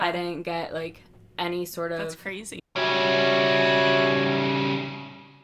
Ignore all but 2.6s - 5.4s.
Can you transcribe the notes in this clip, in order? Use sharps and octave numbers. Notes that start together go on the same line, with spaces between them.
C#3 G3 F#4 C#5 E5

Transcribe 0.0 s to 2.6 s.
I didn't get like any sort of That's crazy.